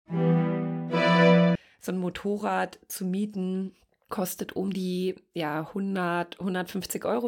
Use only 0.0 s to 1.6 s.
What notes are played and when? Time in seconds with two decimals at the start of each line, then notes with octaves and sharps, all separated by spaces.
0.12 E3 G3 B3
0.92 F3 B3 E4 B4 D5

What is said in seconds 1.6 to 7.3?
So ein Motorrad zu mieten kostet um die ja 100, 150 Euro